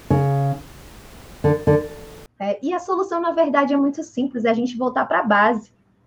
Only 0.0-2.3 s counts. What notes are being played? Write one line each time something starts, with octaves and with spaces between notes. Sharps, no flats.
C#3
D3
D3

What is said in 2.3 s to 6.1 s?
Né? E a solução, na verdade, é muito simples, é a gente voltar para a base.